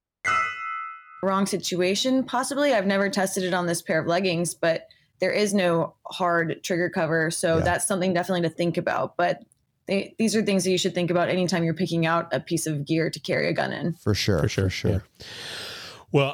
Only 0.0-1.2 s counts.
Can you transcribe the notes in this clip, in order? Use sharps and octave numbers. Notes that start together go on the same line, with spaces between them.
D#6 E6 F#6 B6 C7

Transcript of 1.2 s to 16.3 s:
wrong situation, possibly I've never tested it on this pair of leggings, but there is no hard trigger cover, so Yeah. that's something definitely to think about. But they, these are things that you should think about anytime you're picking out a piece of gear to carry a gun in. For sure. For sure, For sure. yeah. Well,